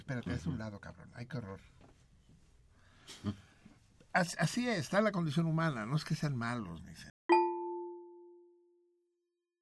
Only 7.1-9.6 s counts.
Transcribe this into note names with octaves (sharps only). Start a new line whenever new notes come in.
F4 A5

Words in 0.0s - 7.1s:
Espérate, es un lado, cabrón. ¡Ay, qué horror! Así está la condición humana, no es que sean malos, ni